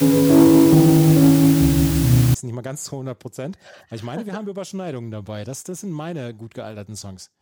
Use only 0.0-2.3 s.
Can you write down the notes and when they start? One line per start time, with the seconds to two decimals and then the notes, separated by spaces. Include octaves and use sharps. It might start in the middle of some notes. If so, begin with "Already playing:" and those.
Already playing: D#3 C#4 G#4 B4
0.30 C#4 E4
0.73 D#3
1.17 C#4
1.61 C#2
2.03 B2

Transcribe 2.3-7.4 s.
ich es nicht mal ganz zu 100 Prozent. Aber ich meine, wir haben Überschneidungen dabei. Das, das sind meine gut gealterten Songs.